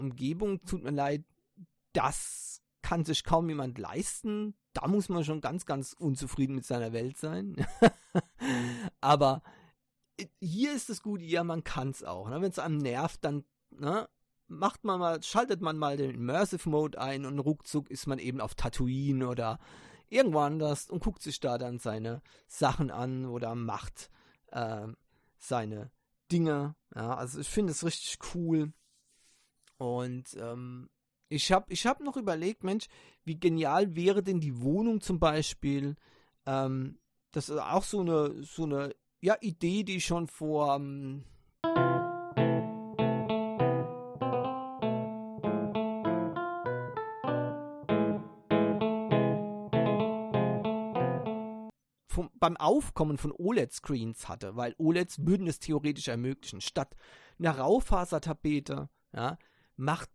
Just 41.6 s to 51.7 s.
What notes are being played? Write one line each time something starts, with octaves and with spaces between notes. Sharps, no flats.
E4
C3 E3 F4
C3 E3 A3
C3 E3 A3
A3
C3 E3 B3
B2 C4
B3
C4
B2 A3
A2 F3 G#3
A3
A2 F3 E4
F4
B2 B4
A4
C4
B2 D4
A2 E3 G#3
A2 E3 G#3
A3
C3 E3 G#3
C3 E3 A3
G#3
A3
C3 F3 G#3
A3
C3 F3 B3
A3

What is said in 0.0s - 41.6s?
Umgebung. Tut mir leid, das kann sich kaum jemand leisten. Da muss man schon ganz, ganz unzufrieden mit seiner Welt sein. Aber hier ist das Gute, ja, man kann es auch. Ne? Wenn es einem nervt, dann, ne? macht man mal, schaltet man mal den Immersive Mode ein und ruckzuck ist man eben auf Tatooine oder irgendwo anders und guckt sich da dann seine Sachen an oder macht äh, seine Dinge. Ja, also ich finde es richtig cool. Und ähm, ich habe ich hab noch überlegt, Mensch, wie genial wäre denn die Wohnung zum Beispiel? Ähm, das ist auch so eine, so eine ja, Idee, die ich schon vor ähm,